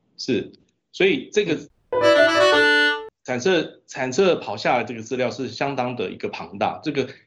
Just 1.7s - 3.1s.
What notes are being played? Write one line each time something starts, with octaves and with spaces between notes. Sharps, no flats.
B4
E4 D5
D4 E5
E4
F#4 D5
D4 A4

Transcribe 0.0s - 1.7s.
是。所以这个